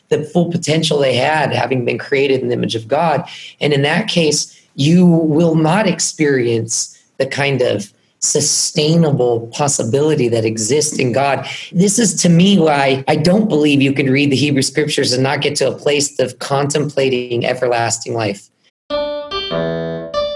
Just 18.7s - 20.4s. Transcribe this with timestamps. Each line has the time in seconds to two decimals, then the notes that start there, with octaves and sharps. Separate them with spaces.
18.90 D4
19.31 G4
19.51 E2
20.14 D5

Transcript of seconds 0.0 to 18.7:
the full potential they had having been created in the image of god. And in that case you will not experience the kind of sustainable possibility that exists in God. This is to me why I don't believe you can read the Hebrew scriptures and not get to a place of contemplating everlasting life.